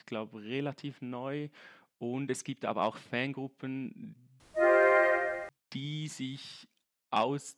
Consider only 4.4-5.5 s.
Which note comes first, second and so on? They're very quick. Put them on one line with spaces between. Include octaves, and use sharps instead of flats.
D#5 F4 G4 C5